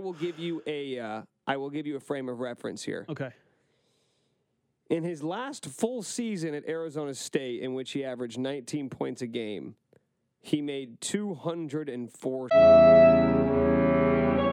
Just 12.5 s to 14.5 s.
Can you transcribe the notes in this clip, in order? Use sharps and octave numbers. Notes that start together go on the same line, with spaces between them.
E2 C#3 E3 G3 C#4 E5
E2 C#3 E3 G3 C#4
C#5